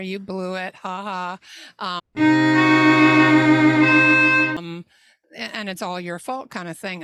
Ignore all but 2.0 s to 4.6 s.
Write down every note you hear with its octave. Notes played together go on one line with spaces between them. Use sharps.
C3 D#4
F#4
C5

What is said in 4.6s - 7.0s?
Um, and it's all your fault kind of thing.